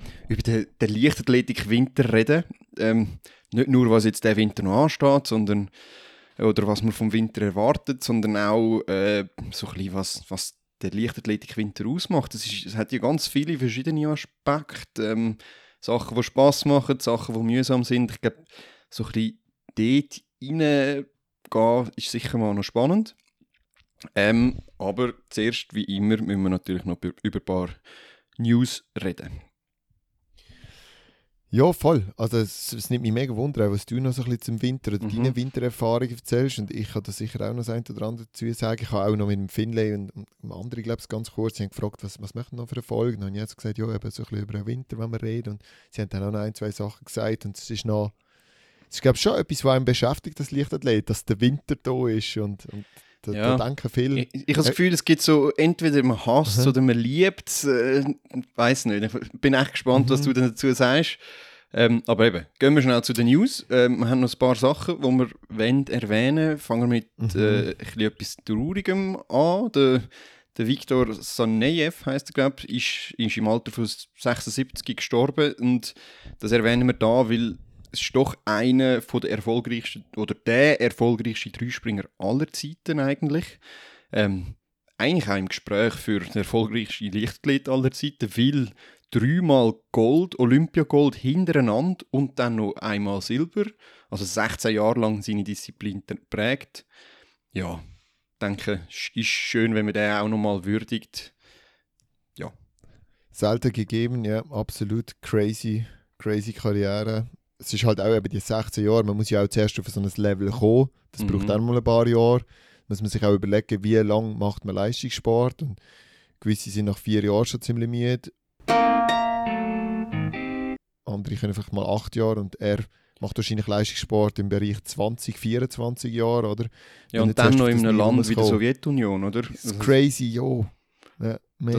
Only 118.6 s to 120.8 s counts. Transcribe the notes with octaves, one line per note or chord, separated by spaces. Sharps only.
A3 A#3 C4 D#4 G5
D#5 E5 A#5
F#3 A3 A4
G#2 D#3
C4 D#4 G4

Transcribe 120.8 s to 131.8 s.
andere können vielleicht mal acht Jahre und er macht wahrscheinlich Leistungssport im Bereich 20, 24 Jahre, oder? Ja, und, und dann noch in einem Land wie der Sowjetunion, oder? Das ist crazy, jo. Ja, mega.